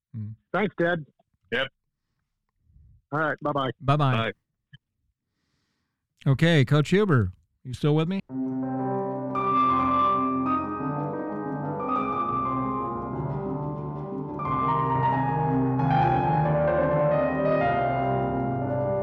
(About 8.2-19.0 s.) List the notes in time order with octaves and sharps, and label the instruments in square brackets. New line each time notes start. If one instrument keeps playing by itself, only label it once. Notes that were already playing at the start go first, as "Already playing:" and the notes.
[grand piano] C3
C3
C4
G3
C3
D4
G3
D6
C3
D6
F2
C6
D4 D6
G3
C3
F2
D#4 D#6
G#3
D3
G2
D#4
G#3
D3
G2
C4 D6
D#6
G#3 D6
A#2 D6
C2
C4 C6
G#3
A#2
C2
D2
G3
D3
D2
D2
G3
D3
D2
D6
C2 C6
D#3
A#5
C3
A#5
C2
A#5
C2 G#5
D#3
C3
C2
D#2 G#5
G5
F3
G#5
D3
D#2
D#2 D5
F3
C5
D3
D5
D#2
C4 D#5
G3 D5
A#2 D#5
C2 F5
C4
G3
A#2
C2
G#2
D4
G3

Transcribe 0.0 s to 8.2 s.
Mm. Thanks, Dad. Yep. All right. Bye bye. Bye bye. Bye. Okay, Coach Huber, you still with me?